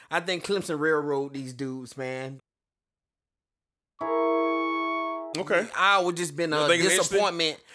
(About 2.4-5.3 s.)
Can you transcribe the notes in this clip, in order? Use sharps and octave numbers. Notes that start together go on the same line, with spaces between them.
E4 G#4 A#4 C#6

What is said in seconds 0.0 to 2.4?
I think Clemson railroad these dudes, man.